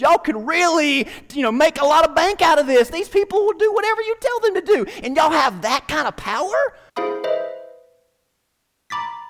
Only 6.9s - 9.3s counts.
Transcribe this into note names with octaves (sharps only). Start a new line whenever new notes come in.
E4 G#4 C5 F5 B5 D#6
B4 C5 D#5 E5
A#5 B5 D6 A6 B6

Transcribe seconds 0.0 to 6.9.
Y'all could really, you know, make a lot of bank out of this. These people will do whatever you tell them to do. And y'all have that kind of power?